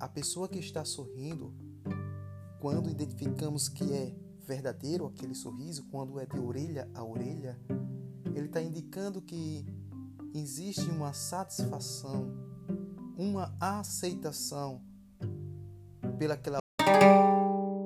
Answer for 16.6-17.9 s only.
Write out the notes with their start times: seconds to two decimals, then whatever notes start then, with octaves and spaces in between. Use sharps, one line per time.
16.79 D#4
16.86 G3
16.94 G#4
17.01 G3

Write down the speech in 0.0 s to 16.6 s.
a pessoa que está sorrindo, quando identificamos que é verdadeiro aquele sorriso, quando é de orelha a orelha, ele está indicando que existe uma satisfação uma aceitação pelaquela